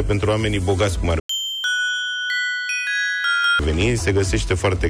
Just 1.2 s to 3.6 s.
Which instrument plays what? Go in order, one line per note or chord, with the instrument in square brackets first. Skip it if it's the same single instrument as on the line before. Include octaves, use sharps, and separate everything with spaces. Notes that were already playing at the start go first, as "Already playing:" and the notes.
[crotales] G7
F#6
B6
D#7
G#6
F6
F6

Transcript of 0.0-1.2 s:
pentru oamenii bogați cum ar